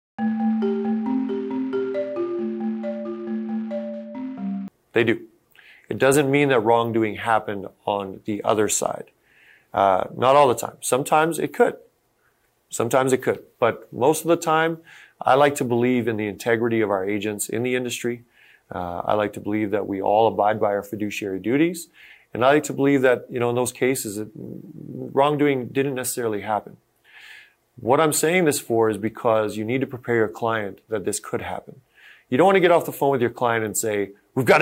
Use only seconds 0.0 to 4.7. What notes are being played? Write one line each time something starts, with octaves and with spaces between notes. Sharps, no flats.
A3
A3
G4
A3
C4
G4
C4
G4
D5
F4
A3
A3
D5
F4
A3
A3
D5
D5
C4
G3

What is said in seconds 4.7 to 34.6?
They do. It doesn't mean that wrongdoing happened on the other side. Uh, not all the time. Sometimes it could. Sometimes it could. But most of the time, I like to believe in the integrity of our agents in the industry. Uh, I like to believe that we all abide by our fiduciary duties and I like to believe that, you know, in those cases, it, wrongdoing didn't necessarily happen. What I'm saying this for is because you need to prepare your client that this could happen. You don't want to get off the phone with your client and say, we've got